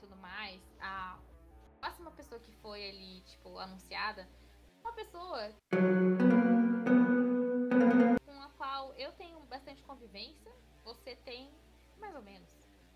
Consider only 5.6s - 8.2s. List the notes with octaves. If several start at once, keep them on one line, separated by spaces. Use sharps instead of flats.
F#3
B3
A#3
B3
B3
A#3
B3
A#3